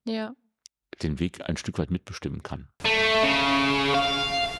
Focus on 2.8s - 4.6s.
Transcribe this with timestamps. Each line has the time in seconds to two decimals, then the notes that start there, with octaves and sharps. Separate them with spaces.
2.85 A3
3.23 C#3
3.94 F5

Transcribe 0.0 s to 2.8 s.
Ja. Den Weg ein Stück weit mitbestimmen kann.